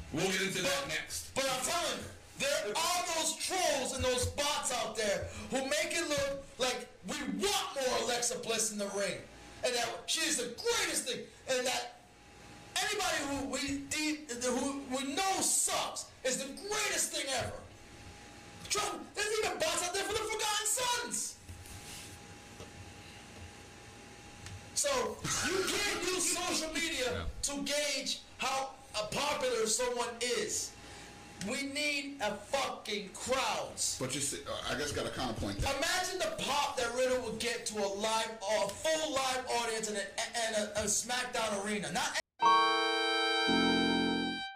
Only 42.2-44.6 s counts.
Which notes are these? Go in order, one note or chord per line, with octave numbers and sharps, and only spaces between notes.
E4 A4 A#4 G5 A#5 C#6
F1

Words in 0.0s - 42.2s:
We'll get into that next. But I'm telling you, there are those trolls and those bots out there who make it look like we want more Alexa Bliss in the ring. And that she is the greatest thing. And that anybody who we de- who we know sucks is the greatest thing ever. Trust me, there's even bots out there for the Forgotten Sons. So you can't use social media to gauge how popular someone is. We need a fucking crowds. But you see, uh, I guess got a counterpoint there. Imagine the pop that Riddle would get to a live, a full live audience in a, and a, a SmackDown arena, not